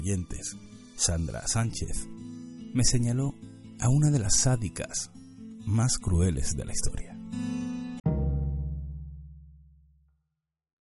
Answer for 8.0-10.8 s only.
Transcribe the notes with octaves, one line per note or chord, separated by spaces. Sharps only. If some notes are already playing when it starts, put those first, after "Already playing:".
C#2 D#3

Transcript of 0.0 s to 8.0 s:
oyentes, Sandra Sánchez, me señaló a una de las sádicas más crueles de la historia.